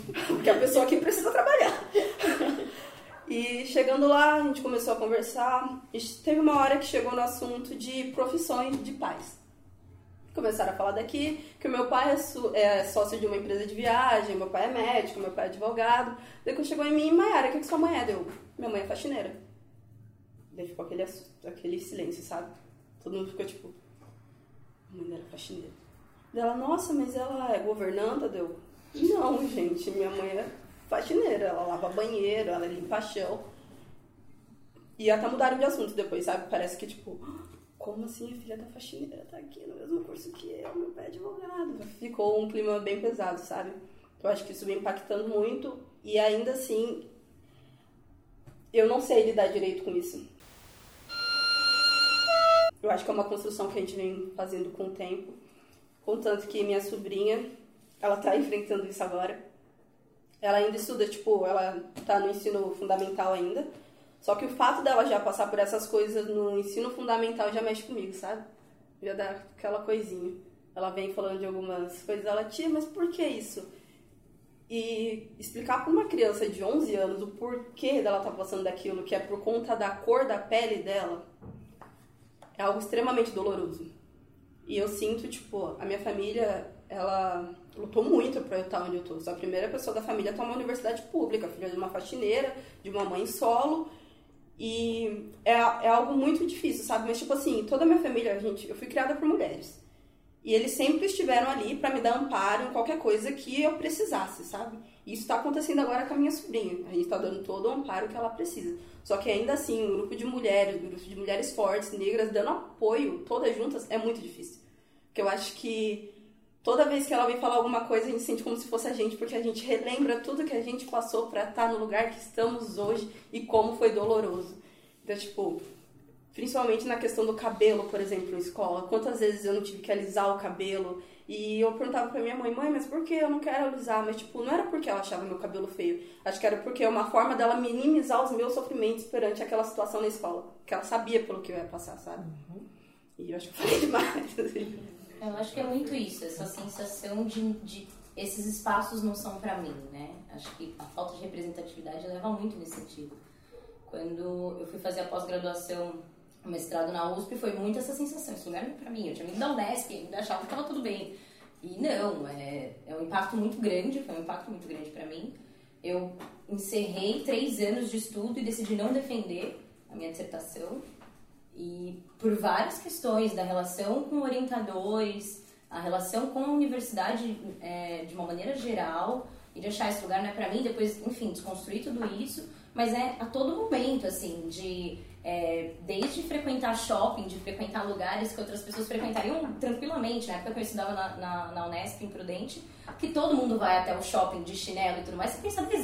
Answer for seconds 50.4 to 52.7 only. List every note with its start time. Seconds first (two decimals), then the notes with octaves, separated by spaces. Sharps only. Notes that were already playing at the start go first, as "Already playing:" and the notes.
51.16 F6
52.30 E5